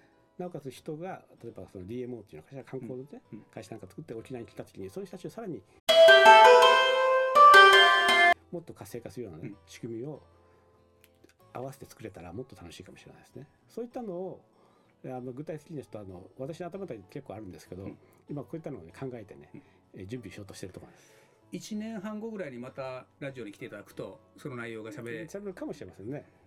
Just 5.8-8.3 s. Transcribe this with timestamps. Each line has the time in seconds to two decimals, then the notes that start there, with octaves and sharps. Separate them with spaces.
5.89 E4
6.08 G4
6.26 A4
6.45 B4
6.62 C5
7.35 D5
7.54 G4
7.73 F4
8.09 F4